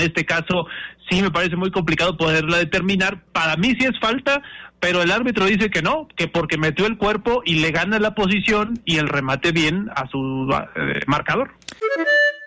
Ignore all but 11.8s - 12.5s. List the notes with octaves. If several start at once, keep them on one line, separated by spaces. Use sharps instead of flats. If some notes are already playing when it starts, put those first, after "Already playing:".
A4
C#5
E4
D5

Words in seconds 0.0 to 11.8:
este caso sí me parece muy complicado poderla determinar para mí sí es falta pero el árbitro dice que no, que porque metió el cuerpo y le gana la posición y el remate bien a su eh, marcador.